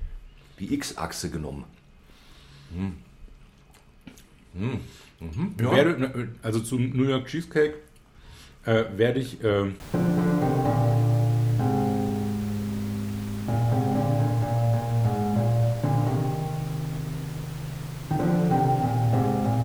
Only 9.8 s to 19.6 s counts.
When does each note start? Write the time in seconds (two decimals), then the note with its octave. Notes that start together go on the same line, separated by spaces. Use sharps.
9.94 D3 F3
10.17 D3 F3
10.42 C3 D#3
10.65 A#2 D3
11.59 G#2 C3
13.48 A#2
13.71 G#2 C3
13.95 A#2 D3
14.19 A#2
14.42 A#2
14.73 A#2
15.05 G#2
15.36 A#2
15.84 A#2 D3
16.07 C3 D#3
18.11 D#3
18.19 D3 F3
18.51 C3 D#3
18.82 A#2
19.13 G#2 C3
19.44 A#2